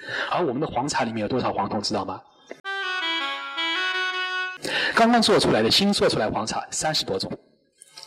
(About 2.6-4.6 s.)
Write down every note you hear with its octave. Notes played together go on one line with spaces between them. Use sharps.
G4
F#4
E4
C#4
E4
F#4
F#4
F#4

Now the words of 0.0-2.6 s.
而我们的黄茶里面有多少黄酮，知道吗？